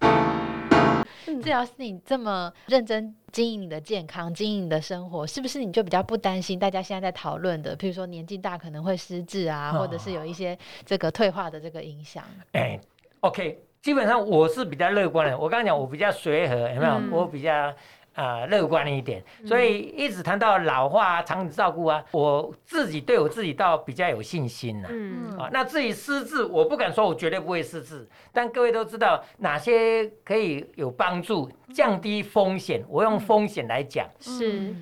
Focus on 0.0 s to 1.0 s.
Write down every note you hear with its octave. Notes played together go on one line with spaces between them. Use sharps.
D#2 C#3 E3 A3 A4
D#2 C#3 E3 A3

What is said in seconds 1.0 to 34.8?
治疗师你这么认真经营你的健康，经营你的生活，是不是你就比较不担心大家现在在讨论的，譬如说年纪大可能会失智啊，或者是有一些这个退化的这个影响？哎，OK，基本上我是比较乐观的。我刚刚讲我比较随和，有没有？嗯、我比较。啊，乐观一点，所以一直谈到老化啊、长期照顾啊，我自己对我自己倒比较有信心呐。嗯，啊，那至于失智，我不敢说我绝对不会失智，但各位都知道哪些可以有帮助，降低风险。我用风险来讲，是。